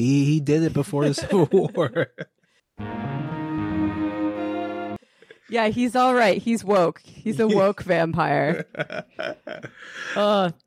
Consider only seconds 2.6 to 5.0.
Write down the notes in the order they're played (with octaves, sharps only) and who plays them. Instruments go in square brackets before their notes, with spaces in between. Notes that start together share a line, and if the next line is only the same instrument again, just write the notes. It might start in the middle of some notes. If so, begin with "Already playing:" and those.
[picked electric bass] G#2 [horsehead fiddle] A#3
[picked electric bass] A#2
C#3
D#3
[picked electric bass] D#3 [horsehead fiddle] D#4
[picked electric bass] G#2
F2
G#2
[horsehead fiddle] F4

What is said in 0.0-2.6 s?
He, he did it before the Civil War.